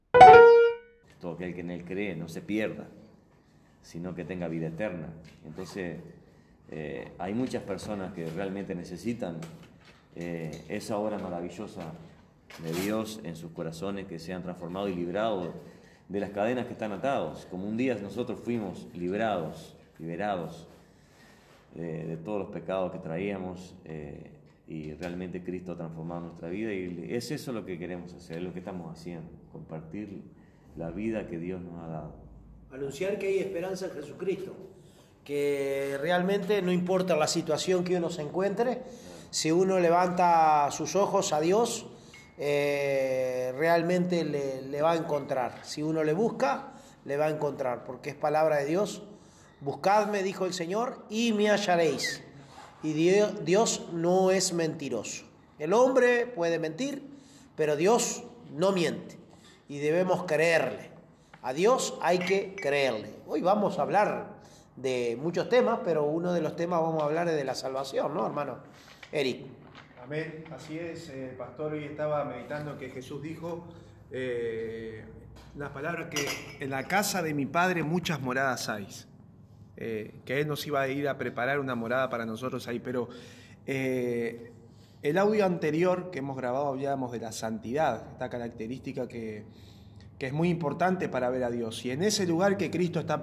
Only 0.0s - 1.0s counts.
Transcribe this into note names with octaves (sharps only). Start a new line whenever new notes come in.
B4
F#5
A4
A#4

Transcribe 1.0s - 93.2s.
todo aquel que en Él cree no se pierda, sino que tenga vida eterna. Entonces, eh, hay muchas personas que realmente necesitan esa obra maravillosa de Dios en sus corazones, que se han transformado y librado de las cadenas que están atados, como un día nosotros fuimos librados, liberados eh, de todos los pecados que traíamos eh, y realmente Cristo ha transformado nuestra vida y es eso lo que queremos hacer, es lo que estamos haciendo, compartir la vida que Dios nos ha dado. Anunciar que hay esperanza en Jesucristo, que realmente no importa la situación que uno se encuentre, si uno levanta sus ojos a Dios, eh, realmente le, va a encontrar. Si uno le busca, le va a encontrar, porque es palabra de Dios. Buscadme, dijo el Señor, y me hallaréis. Y Dios, Dios no es mentiroso. El hombre puede mentir, pero Dios no miente. Y debemos creerle. A Dios hay que creerle. Hoy vamos a hablar de muchos temas, pero uno de los temas vamos a hablar es de la salvación, ¿no, hermano? Eric. Amén, así es, eh, pastor, hoy estaba meditando que Jesús dijo eh, las palabras que en la casa de mi padre muchas moradas hay, eh, que Él nos iba a ir a preparar una morada para nosotros ahí, pero eh, el audio anterior que hemos grabado hablábamos de la santidad, esta característica que, que es muy importante para ver a Dios, y en ese lugar que Cristo está